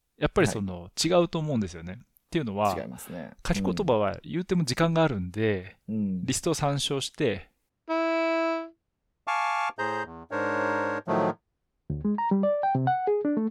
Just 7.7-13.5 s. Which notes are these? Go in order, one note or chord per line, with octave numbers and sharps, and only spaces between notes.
E4
F5 G#5 A5 C#6 D6 F6
A2 G#4 C5 A#5 G6
E2
G#2 D4 A#4 C5 C#5
A2 D#3 F3 F#3 A3
D2
G#3
A#5
G3
D5
G5
C3
F#5
G#4
D4
A3